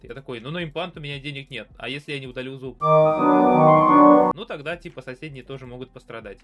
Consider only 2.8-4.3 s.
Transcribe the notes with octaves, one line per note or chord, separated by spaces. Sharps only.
D#3 D6
D#6
F#3 B3 D4
D6
D#3 D6
C#6
C6
C#6
F#3 B3 D4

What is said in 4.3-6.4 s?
Ну тогда типа соседние тоже могут пострадать.